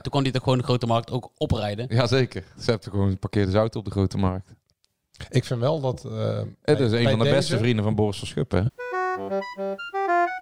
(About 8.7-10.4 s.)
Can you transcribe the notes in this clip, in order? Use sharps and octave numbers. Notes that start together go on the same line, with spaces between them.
B4
F#4
G2
G3
B5
G3
F6
G4
F4
F#5